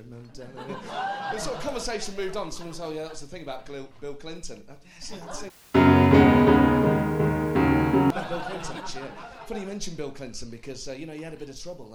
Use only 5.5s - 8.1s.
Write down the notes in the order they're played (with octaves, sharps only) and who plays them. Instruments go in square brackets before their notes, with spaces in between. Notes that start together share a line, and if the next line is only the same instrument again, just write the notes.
[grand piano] F#2 C#3 F#3 B3
D#2 C#3 G#3 B3 D#4
D#2 C#3 G#3 B3 D#4
D#2 D#3 G#3
D#2 D#3 G#3
D#2 C#3 F#3
C#3 F#3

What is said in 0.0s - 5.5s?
him, and uh, the sort of conversation moved on. Someone said, "Oh, yeah, that's the thing about Bill Clinton." Uh, yeah, see, that's the